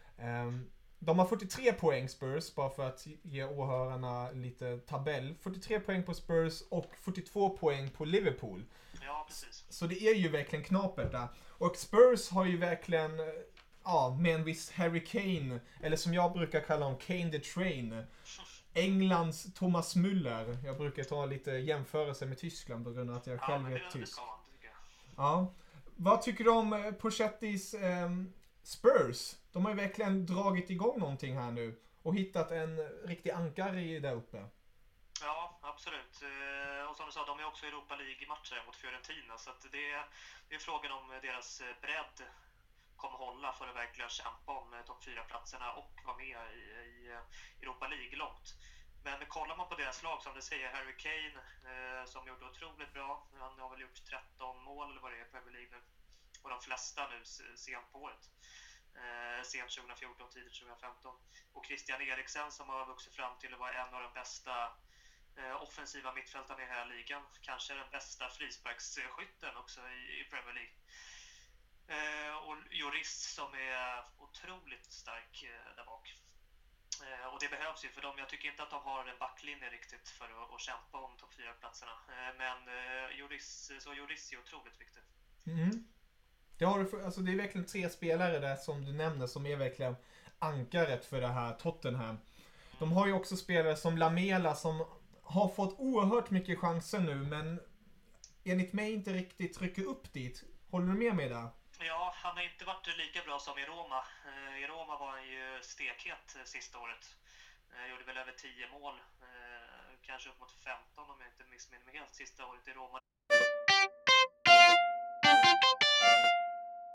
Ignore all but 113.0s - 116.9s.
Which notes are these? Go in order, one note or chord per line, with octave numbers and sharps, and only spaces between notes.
D5
G4
C5
F4 F5
D4 G5
F4
C5
D5
F5